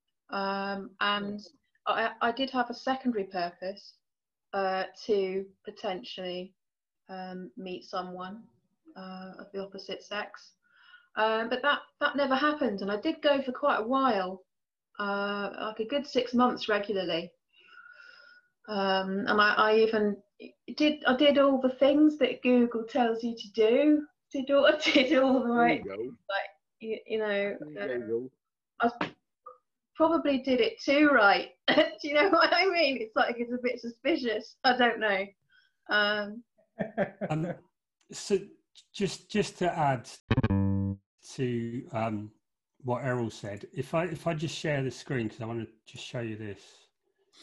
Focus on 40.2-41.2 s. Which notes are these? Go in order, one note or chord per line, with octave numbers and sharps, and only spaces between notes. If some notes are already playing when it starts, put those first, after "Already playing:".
A2
C3
A2
G2